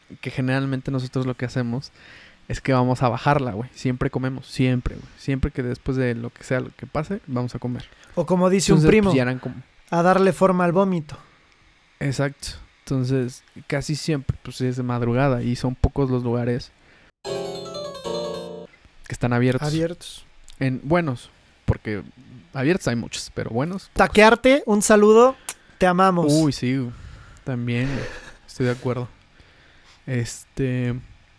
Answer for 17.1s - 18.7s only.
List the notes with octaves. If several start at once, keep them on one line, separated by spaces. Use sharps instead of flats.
C3 F3 G#3 C#4 G#5
G5
F#5
F5
E5
D5
C#5
C5
F2 D3 F3 A#3 C#5
D5
C#5
C5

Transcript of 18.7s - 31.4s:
que están abiertos. Abiertos. En buenos, porque abiertos hay muchos, pero buenos. Taquearte, un saludo. Te amamos. Uy, sí, también estoy de acuerdo. Este,